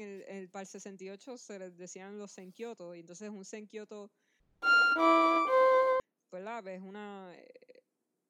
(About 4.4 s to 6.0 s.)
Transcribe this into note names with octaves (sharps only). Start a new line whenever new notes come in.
F6
E4 D6
C5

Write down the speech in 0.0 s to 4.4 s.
el, el para el 68 se les decían los Senkyoto, y entonces un Senkyoto,